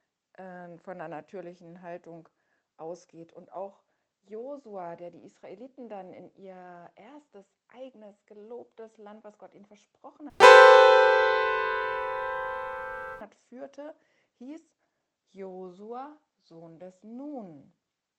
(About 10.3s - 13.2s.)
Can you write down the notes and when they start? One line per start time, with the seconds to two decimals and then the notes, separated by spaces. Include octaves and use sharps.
10.40 G4 A4 B4 C5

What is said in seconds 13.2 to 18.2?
hat, führte, hieß Josua, Sohn des Nun.